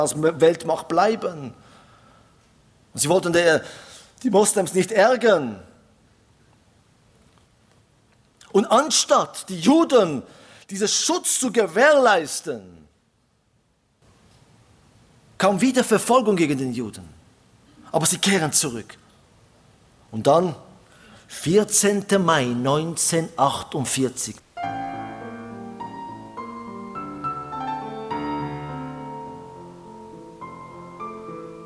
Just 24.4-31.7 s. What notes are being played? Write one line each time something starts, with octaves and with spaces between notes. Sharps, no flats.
F5
A1 G5
A2
A#3
G3
A1 A#5
A2
A#3 C6
G3
D2 E6
D3 E6
C4 A5
G5
A5
A3
D2 A#5
D3
C4
A3
F1
F2
A3
E3
F1 C6
F2
A3 D6
E3